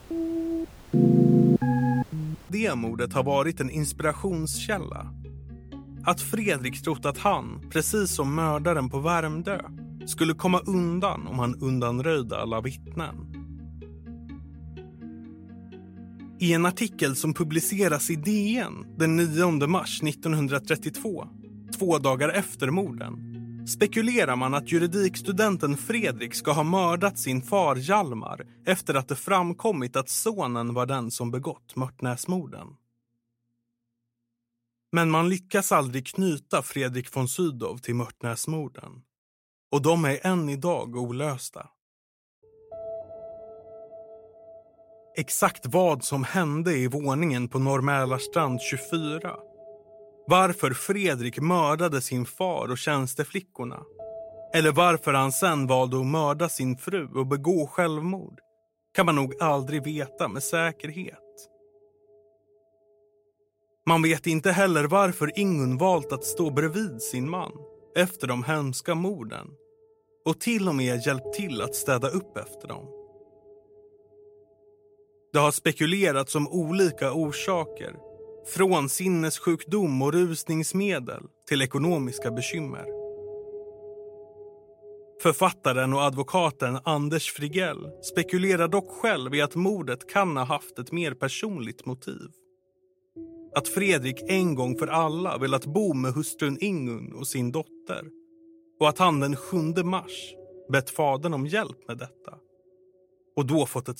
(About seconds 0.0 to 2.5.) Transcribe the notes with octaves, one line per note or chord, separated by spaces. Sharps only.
E4
C#3 E3 G3 A3 B3 F4
C3 B3 G#5
D#3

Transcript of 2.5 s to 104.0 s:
det mordet ha varit en inspirationskälla. Att Fredrik trott att han, precis som mördaren på Värmdö, skulle komma undan om han undanröjde alla vittnen. I en artikel som publiceras i DN den 9 mars 1932, två dagar efter morden, spekulerar man att juridikstudenten Fredrik ska ha mördat sin far Hjalmar efter att det framkommit att sonen var den som begått Mörtnäsmorden. Men man lyckas aldrig knyta Fredrik von Sydow till Mörtnäsmorden. Och de är än idag olösta. Exakt vad som hände i våningen på Norr 24 varför Fredrik mördade sin far och tjänsteflickorna. Eller varför han sen valde att mörda sin fru och begå självmord kan man nog aldrig veta med säkerhet. Man vet inte heller varför Ingun valt att stå bredvid sin man efter de hemska morden och till och med hjälpt till att städa upp efter dem. Det har spekulerats om olika orsaker från sinnessjukdom och rusningsmedel till ekonomiska bekymmer. Författaren och advokaten Anders Frigell spekulerar dock själv i att mordet kan ha haft ett mer personligt motiv. Att Fredrik en gång för alla velat bo med hustrun Ingun och sin dotter och att han den 7 mars bett fadern om hjälp med detta och då fått ett